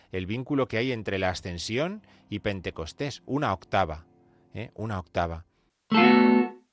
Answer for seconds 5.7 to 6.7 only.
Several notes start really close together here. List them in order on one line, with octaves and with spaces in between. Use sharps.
A3 A4 F4 B3 F#4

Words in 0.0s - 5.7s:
El vínculo que hay entre la ascensión y Pentecostés, una octava, ¿eh? una octava.